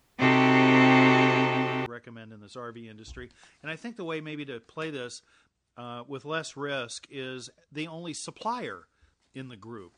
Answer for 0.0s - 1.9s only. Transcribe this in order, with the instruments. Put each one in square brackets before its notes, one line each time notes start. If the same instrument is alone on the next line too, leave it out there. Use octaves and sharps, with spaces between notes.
[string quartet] C3 C4 D#4 F#4 G4 A4